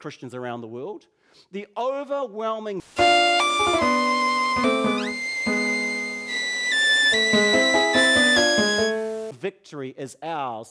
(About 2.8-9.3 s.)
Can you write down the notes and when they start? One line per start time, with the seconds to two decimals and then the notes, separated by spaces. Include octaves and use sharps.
2.98 D4 F4 F5
3.40 D6
3.59 G#4
3.67 F4
3.73 E4
3.81 B3 D4 C6
4.56 B3
4.63 A3 C4 D6
4.84 G#3 B3
5.06 C7
5.46 G#3 B3
6.29 B6
6.71 A6
7.12 A3 B6
7.33 G#3
7.53 C4 E4
7.74 E4 G#4
7.95 C4 E4 A6
8.16 B3 D4
8.36 D4 F4 G#6
8.58 G#3
8.78 A3